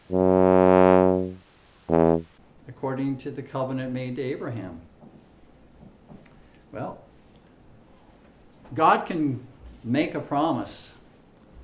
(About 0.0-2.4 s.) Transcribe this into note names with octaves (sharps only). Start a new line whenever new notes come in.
F#2
E2